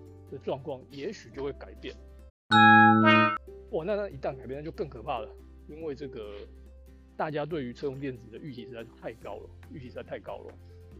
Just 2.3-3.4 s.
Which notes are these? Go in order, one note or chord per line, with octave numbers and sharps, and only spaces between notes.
A2 G#5 E6 F#6
D#4